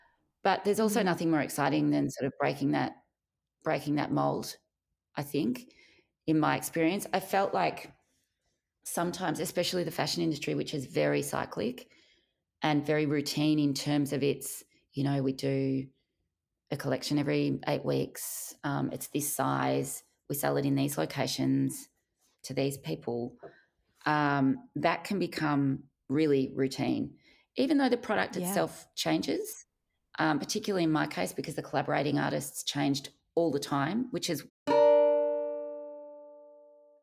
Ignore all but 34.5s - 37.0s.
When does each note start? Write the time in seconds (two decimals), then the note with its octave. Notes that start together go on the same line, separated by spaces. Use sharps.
34.67 D4 A#4